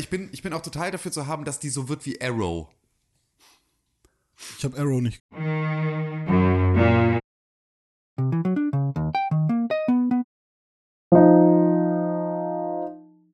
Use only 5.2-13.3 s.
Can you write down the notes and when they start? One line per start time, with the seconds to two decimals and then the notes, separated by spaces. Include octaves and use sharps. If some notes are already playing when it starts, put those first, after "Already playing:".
5.35 D#3
6.27 F#2
6.75 A#2
8.18 C3
8.32 E3
8.45 F#3
8.56 D4
8.73 C#3
8.96 D#2
9.15 G5
9.31 D#3
9.49 A#3
9.71 D#5
9.88 B3
10.11 B3
11.12 F3 D#4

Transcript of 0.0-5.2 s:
ich bin, ich bin auch total dafür zu haben, dass die so wird wie Arrow. ich habe Arrow nicht